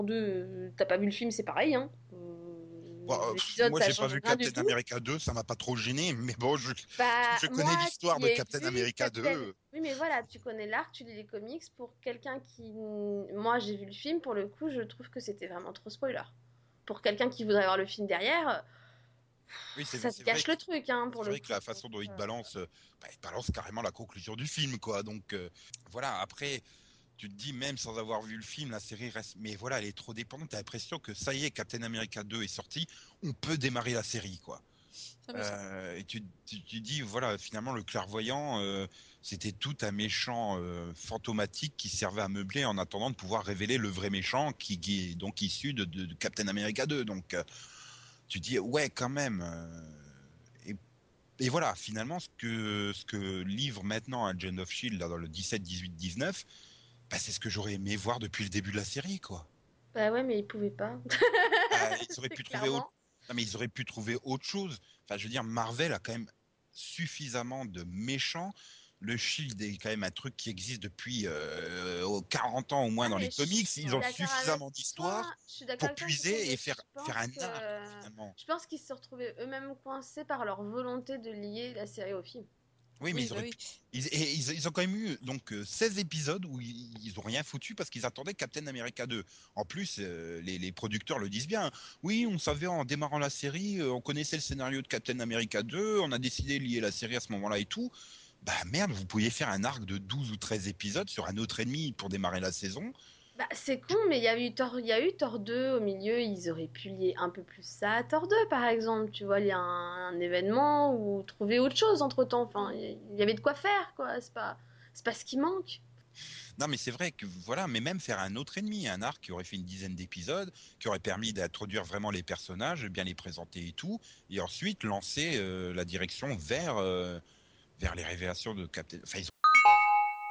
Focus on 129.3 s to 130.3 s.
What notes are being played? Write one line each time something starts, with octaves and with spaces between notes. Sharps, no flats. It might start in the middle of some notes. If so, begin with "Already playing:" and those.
D#6
C#7
G#5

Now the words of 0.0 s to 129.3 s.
2, euh, t'as pas vu le film, c'est pareil. Hein. Euh, Bon, euh, l'épisode, moi j'ai pas vu Captain. America 2 ça m'a pas trop gêné mais bon je, Bah, Je connais l'histoire de ai Captain America Captain- 2. Oui, mais voilà, tu connais l'arc, tu lis les comics. Pour quelqu'un qui. Moi, j'ai vu le film, pour le coup, je trouve que c'était vraiment trop spoiler. Pour quelqu'un qui voudrait voir le film derrière, Oui, ça te gâche le truc, hein, pour le vrai coup. que la façon dont il te balance, euh, bah, il te balance carrément la conclusion du film, quoi. Donc euh, voilà. Après, tu te dis même sans avoir vu le film, la série reste. Mais voilà, elle est trop dépendante. T'as l'impression que ça y est, Captain America 2 est sorti, on peut démarrer la série, quoi. Ah, Euh, et tu, tu, tu dis voilà, finalement le clairvoyant, euh, c'était tout un méchant euh, fantomatique qui servait à meubler en attendant de pouvoir révéler le vrai méchant qui, qui est donc issu de, de, de Captain America 2. Donc euh, tu dis ouais quand même. euh, et, et voilà, finalement ce que ce que livre maintenant Agent of Shield là, dans le 17, 18, 19, bah, c'est ce que j'aurais aimé voir depuis le début de la série quoi. Bah ouais, mais ils pouvaient pas. Ah, ils auraient pu trouver autre. Non, mais ils auraient pu trouver autre chose. Enfin, je veux dire, Marvel a quand même suffisamment de méchants. Le Shield est quand même un truc qui existe depuis euh, 40 ans au moins Ah, dans les comics. Ils ont suffisamment avec d'histoire toi, je suis d'accord pour puiser et faire, faire un que- finalement. Je pense qu'ils se retrouvaient eux-mêmes coincés par leur volonté de lier la série au film. Oui, mais Oui, ils, bah oui. ils, et ils, ils ont quand même eu donc euh, 16 épisodes où ils, ils ont rien foutu parce qu'ils attendaient Captain America 2. En plus, euh, les, les producteurs le disent bien. Oui, on savait en démarrant la série, euh, on connaissait le scénario de Captain America 2, on a décidé de lier la série à ce moment-là et tout. Bah merde, vous pouviez faire un arc de 12 ou 13 épisodes sur un autre ennemi pour démarrer la saison. Bah, c'est con, mais il y a eu Thor, y a eu Thor 2 au milieu, ils auraient pu lier un peu plus ça à Thor 2 par exemple, tu vois, il y a un, événement ou trouver autre chose entre-temps, enfin, il y- avait de quoi faire quoi, c'est pas pas ce qui manque. Non, mais c'est vrai que voilà, mais même faire un autre ennemi, un arc qui aurait fait une dizaine d'épisodes, qui aurait permis d'introduire vraiment les personnages, bien les présenter et tout, et ensuite lancer euh, la direction vers euh, vers les révélations de Captain. Enfin, ils